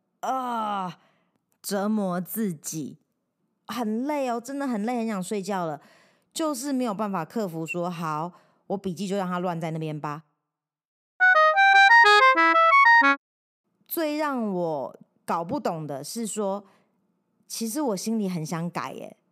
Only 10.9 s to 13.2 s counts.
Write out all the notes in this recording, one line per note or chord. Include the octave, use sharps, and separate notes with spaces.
F#5
D#5
G5
G5
A#5
G#4
C5
E4
E5
C#6
A#5
C#4